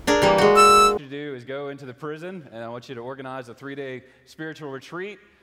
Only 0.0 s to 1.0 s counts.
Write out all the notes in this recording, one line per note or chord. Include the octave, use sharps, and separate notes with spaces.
D4 G#4 A#4
E3 G3 A#3
G#3 F#4
E6